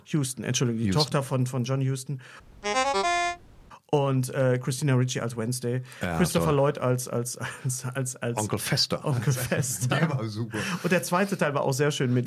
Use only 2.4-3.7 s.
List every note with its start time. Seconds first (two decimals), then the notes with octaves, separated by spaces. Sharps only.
2.64 G#3
2.74 C4
2.84 C#4
2.94 G3
3.03 F4